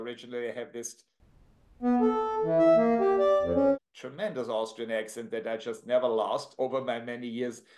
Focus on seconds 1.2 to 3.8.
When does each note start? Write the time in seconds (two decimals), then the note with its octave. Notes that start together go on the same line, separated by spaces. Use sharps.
1.83 B3
2.01 A4
2.43 E3
2.59 E5
2.76 A#3
3.00 G4
3.19 D5
3.41 F2
3.55 C#4